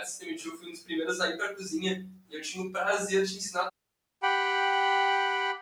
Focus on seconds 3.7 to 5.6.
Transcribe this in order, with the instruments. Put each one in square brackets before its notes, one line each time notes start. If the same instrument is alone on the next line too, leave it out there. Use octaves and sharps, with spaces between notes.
[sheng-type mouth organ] G4 F#5 G5 B5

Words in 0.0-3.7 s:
se demitiu, eu fui um dos primeiros a ir pra cozinha. E eu tinha o prazer de ensinar